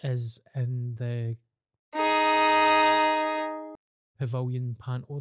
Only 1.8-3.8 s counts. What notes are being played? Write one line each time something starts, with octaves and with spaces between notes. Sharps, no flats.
D#4 G#4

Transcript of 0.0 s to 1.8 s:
is in the